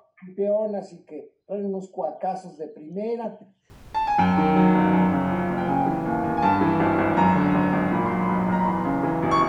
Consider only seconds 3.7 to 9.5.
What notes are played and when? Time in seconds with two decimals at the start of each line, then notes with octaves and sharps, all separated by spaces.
3.94 A5
4.07 G#5
4.18 F#2 G5
4.37 D#3
4.56 F#3
4.74 G1
4.93 F#2
5.12 C#3
5.31 F3
5.49 F#1
5.58 G5
5.68 C#3 G#5
5.86 E3
6.06 D#2
6.23 D#2
6.37 G#5
6.42 G2 A5
6.61 E3
6.80 G#1
6.98 G#1
7.17 F#2 A#5
7.35 D3
7.54 G#1
7.73 G#1
7.91 A#2 B5
8.05 F#3 C6
8.19 B5
8.29 B1
8.48 B1 A#5
8.58 B5
8.66 E2 C6
8.85 C#3
9.03 E3
9.22 E1
9.31 C#6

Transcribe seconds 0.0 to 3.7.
campeonas y que traen unos cuacazos de primera.